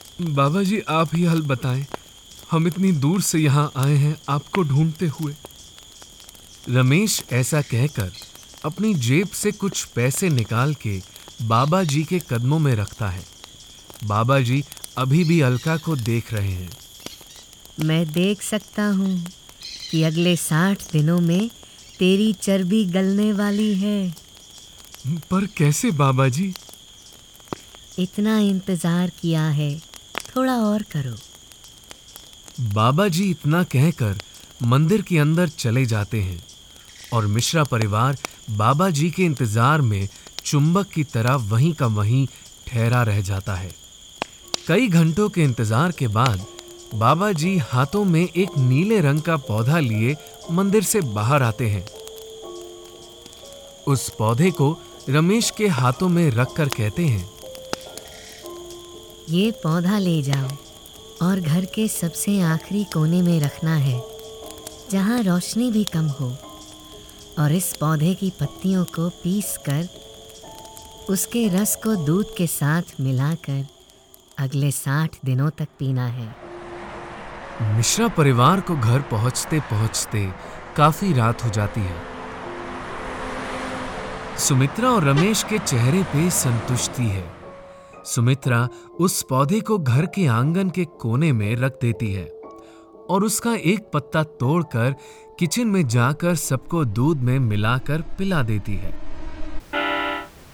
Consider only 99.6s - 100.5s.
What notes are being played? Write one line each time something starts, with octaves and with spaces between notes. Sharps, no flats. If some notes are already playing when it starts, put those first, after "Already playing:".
E3 G3 D4 F4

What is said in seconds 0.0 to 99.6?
बाबा जी आप ही हल बताएँ, हम इतनी दूर से यहाँ आए हैं आपको ढूंढते हुए। रमेश ऐसा कहकर अपनी जेब से कुछ पैसे निकाल के बाबा जी के कदमों में रखता है। बाबा जी अभी भी अलका को देख रहे हैं। मैं देख सकता हूँ कि अगले साठ दिनों में तेरी चर्बी गलने वाली है। पर कैसे बाबा जी इतना इंतज़ार किया है थोड़ा और करो। बाबा जी इतना कहकर मंदिर के अंदर चले जाते हैं। और मिश्रा परिवार बाबा जी के इंतज़ार में चुंबक की तरह वहीं का वहीं ठहरा रह जाता है। कई घंटों के इंतज़ार के बाद बाबा जी हाथों में एक नीले रंग का पौधा लिए मंदिर से बाहर आते हैं। उस पौधे को रमेश के हाथों में रखकर कहते हैं, ये पौधा ले जाओ और घर के सबसे आखिरी कोने में रखना है, जहाँ रोशनी भी कम हो। और इस पौधे की पत्तियों को पीस कर उसके रस को दूध के साथ मिलाकर अगले साठ दिनों तक पीना है। मिश्रा परिवार को घर पहुँचते पहुँचते काफ़ी रात हो जाती है। सुमित्रा और रमेश के चेहरे पे संतुष्टि है। सुमित्रा उस पौधे को घर के आँगन के कोने में रख देती है। और उसका एक पत्ता तोड़कर किचन में जाकर सबको दूध में मिलाकर पिला देती है।